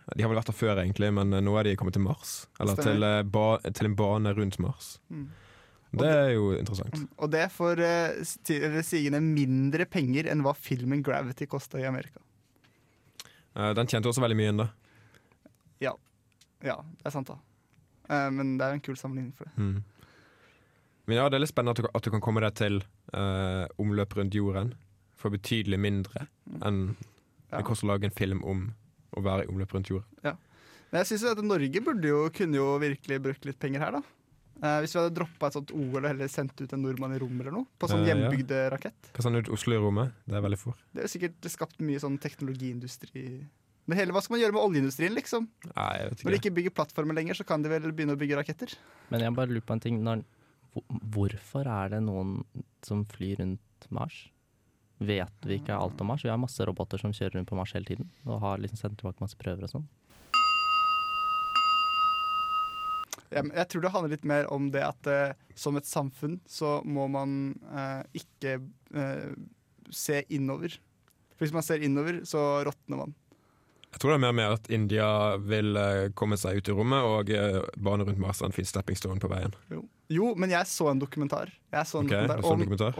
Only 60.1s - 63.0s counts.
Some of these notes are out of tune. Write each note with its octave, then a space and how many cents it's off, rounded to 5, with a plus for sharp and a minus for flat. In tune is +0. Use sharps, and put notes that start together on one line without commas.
D#6 +25
D#6 +30